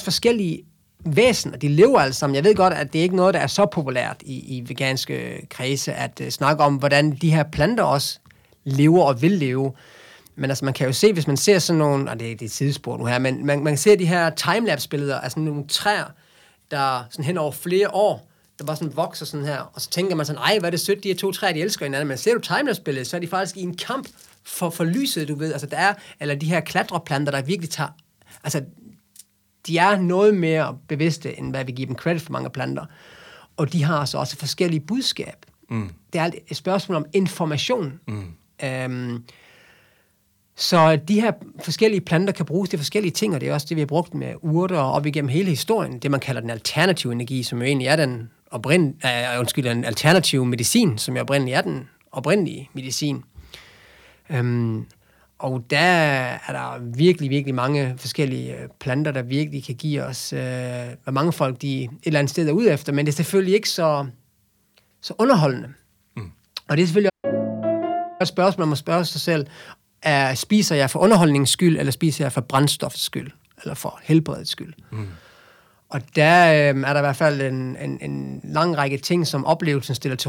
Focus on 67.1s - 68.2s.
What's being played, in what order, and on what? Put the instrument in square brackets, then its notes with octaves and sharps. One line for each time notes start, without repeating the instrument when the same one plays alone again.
[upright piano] A2 C#4 C#5
F3
E4 E5
F4 F5